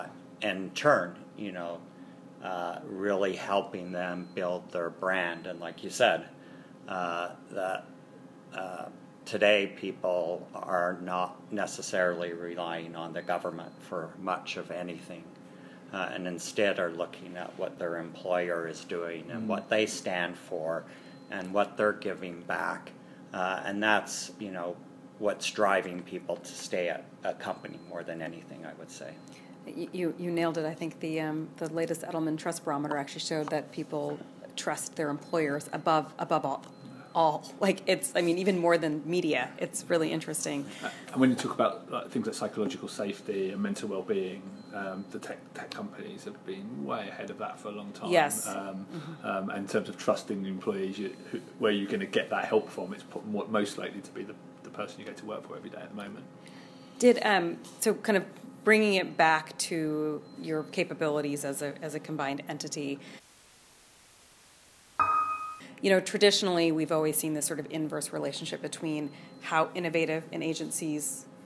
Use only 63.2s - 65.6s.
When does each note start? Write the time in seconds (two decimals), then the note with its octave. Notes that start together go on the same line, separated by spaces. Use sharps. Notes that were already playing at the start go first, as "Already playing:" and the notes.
65.00 D#6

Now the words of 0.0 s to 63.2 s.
in turn, you know, uh, really helping them build their brand. And like you said, uh, that uh, today people are not necessarily relying on the government for much of anything. Uh, and instead are looking at what their employer is doing and mm-hmm. what they stand for and what they're giving back. Uh, and that's, you know, what's driving people to stay at a company more than anything, I would say. You, you nailed it. I think the, um, the latest Edelman Trust Barometer actually showed that people trust their employers above, above all. All like it's, I mean, even more than media. It's really interesting. And when you talk about like, things like psychological safety and mental well-being, um, the tech tech companies have been way ahead of that for a long time. Yes. Um, mm-hmm. um, in terms of trusting employees, you, who, where you're going to get that help from, it's most likely to be the, the person you go to work for every day at the moment. Did um, so kind of bringing it back to your capabilities as a, as a combined entity.